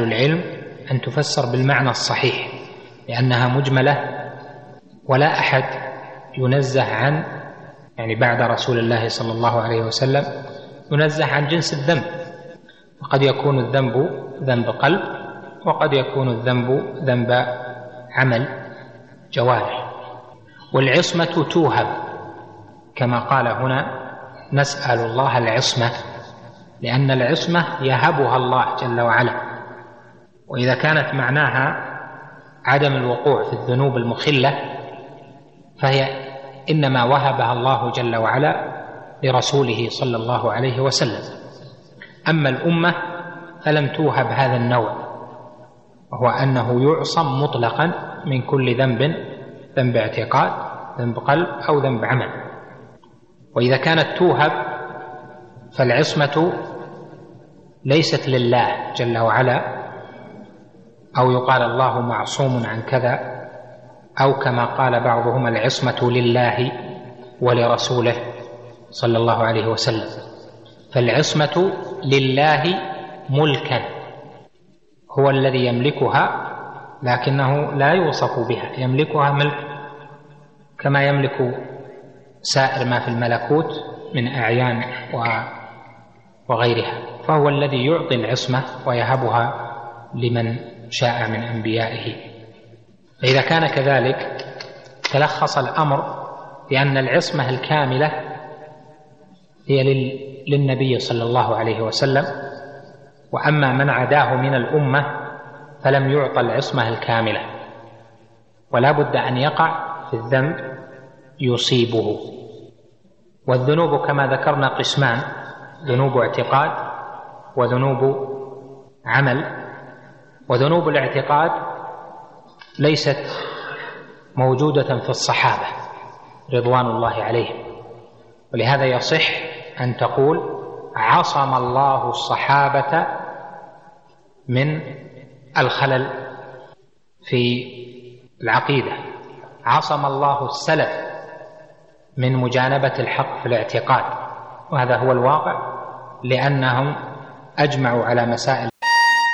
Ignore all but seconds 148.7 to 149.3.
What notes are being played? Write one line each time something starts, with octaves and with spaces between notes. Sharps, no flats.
A#5